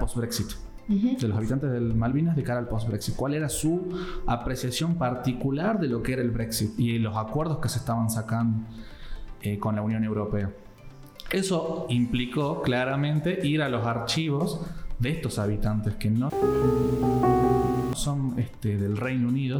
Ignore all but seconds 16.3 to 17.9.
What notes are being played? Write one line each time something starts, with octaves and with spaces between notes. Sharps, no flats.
G4
C2 G#4
G#4
B2 A4
C2
B2 G4
C2 F#4
B2 G4
C2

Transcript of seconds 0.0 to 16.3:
post-Brexit. De los habitantes del Malvinas de cara al post-Brexit. ¿Cuál era su apreciación particular de lo que era el Brexit y los acuerdos que se estaban sacando eh, con la Unión Europea? Eso implicó claramente ir a los archivos de estos habitantes que no